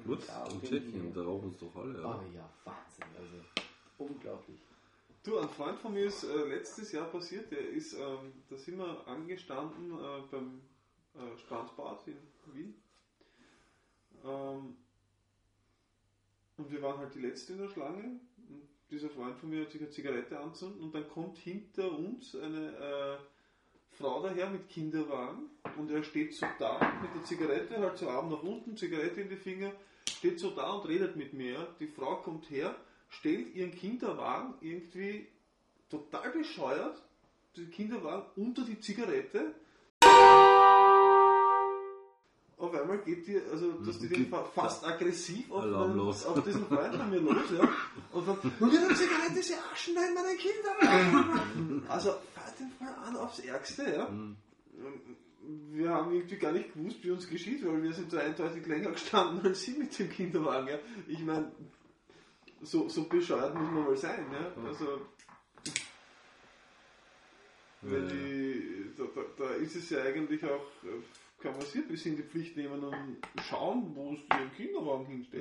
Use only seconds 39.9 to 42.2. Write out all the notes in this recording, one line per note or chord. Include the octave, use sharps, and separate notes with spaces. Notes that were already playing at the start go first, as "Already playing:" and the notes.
G4 B4 G5 A#5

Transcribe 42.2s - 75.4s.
Auf einmal geht die, also dass die den fa- fast aggressiv auf, meinen, auf diesen Freund von mir los, ja. Und dann, und ihre Zigarette, sie Arschen in meinen Kinderwagen. Also, fahrt den Fall an aufs Ärgste, ja. Wir haben irgendwie gar nicht gewusst, wie uns geschieht, weil wir sind so eindeutig länger gestanden als sie mit dem Kinderwagen, ja. Ich meine, so, so bescheuert muss man mal sein, ja. Also, ja. die, da, da, da ist es ja eigentlich auch, äh, kann man sie ein bisschen die Pflicht nehmen und schauen, wo es ihren Kinderwagen hinsteht.